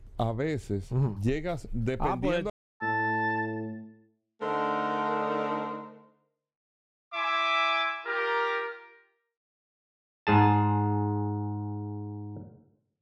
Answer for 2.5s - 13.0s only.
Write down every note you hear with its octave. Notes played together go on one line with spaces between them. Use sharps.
A2 A5
D3 A3 D4 D#4 A#4 C5
E4 E5 G#5 C6 D6
F4 G4 A#4
G#2 G#4 A5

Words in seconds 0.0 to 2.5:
a veces llegas, Ah, el dependiendo